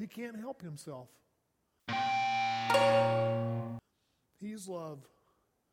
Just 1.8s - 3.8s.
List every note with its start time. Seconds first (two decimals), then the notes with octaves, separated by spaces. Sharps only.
1.89 A#2 G5
2.70 A#4 C#5